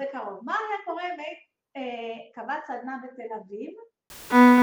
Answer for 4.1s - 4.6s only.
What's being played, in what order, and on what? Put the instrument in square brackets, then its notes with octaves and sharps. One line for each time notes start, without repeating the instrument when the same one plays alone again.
[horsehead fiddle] B3